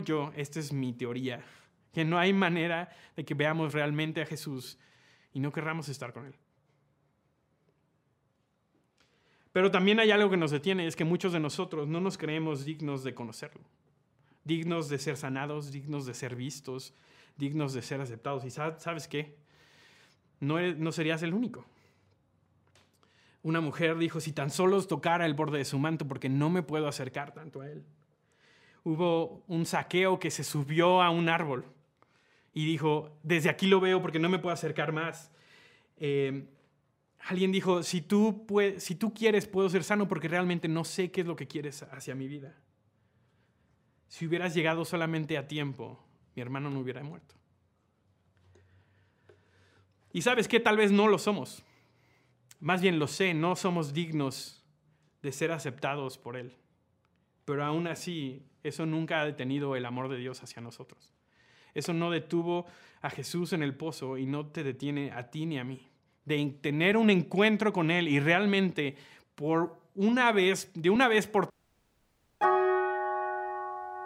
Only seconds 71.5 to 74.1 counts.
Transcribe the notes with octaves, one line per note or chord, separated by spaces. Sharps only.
F#4 D#5 G#5